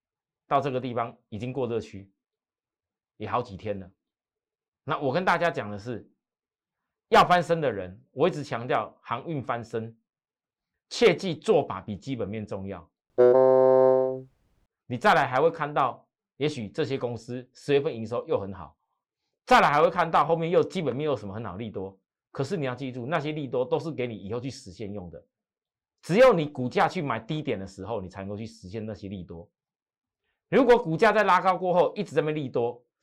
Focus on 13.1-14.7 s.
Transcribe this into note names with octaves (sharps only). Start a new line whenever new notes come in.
B2
C3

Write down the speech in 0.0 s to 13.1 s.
到这个地方已经过热区，也好几天了。那我跟大家讲的是。要翻身的人，我一直强调航运翻身，切记做法比基本面重要。